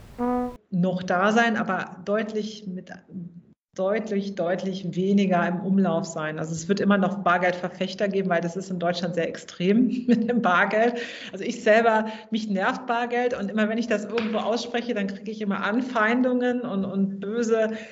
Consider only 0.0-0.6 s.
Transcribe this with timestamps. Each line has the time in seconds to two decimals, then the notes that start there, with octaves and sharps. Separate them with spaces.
0.19 B3